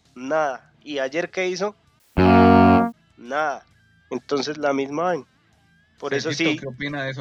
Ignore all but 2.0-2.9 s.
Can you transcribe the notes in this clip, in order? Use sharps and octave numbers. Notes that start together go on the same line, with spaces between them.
F#2 A#3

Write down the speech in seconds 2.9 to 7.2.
Nada. Entonces la misma vaina. Por eso sí, ¿Qué opina de eso?